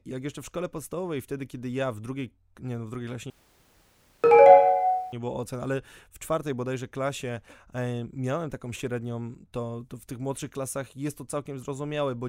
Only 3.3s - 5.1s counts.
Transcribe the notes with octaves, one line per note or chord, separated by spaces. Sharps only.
A#4
G#5
C#5
F#5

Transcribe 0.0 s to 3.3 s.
Jak jeszcze w szkole podstawowej, wtedy, kiedy ja w drugiej nie no, w drugiej klasie